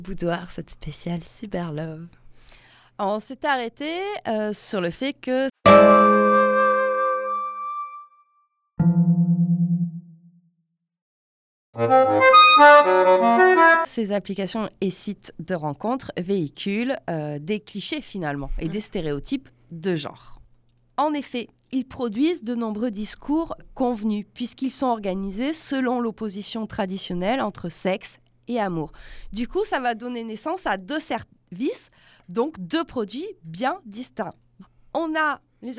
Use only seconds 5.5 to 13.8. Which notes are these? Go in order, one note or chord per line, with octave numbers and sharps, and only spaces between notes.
G#3 E4 C5 D5 A5 D6
E3 F3
A#2
C4
G#2
C5
D#6
D4
F#3
F#3
A#3
F#4
E4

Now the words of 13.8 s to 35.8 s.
ces applications et sites de rencontres véhiculent euh, des clichés finalement et des stéréotypes de genre. En effet, ils produisent de nombreux discours convenus puisqu'ils sont organisés selon l'opposition traditionnelle entre sexe et amour. Du coup, ça va donner naissance à deux services, donc deux produits bien distincts. On a les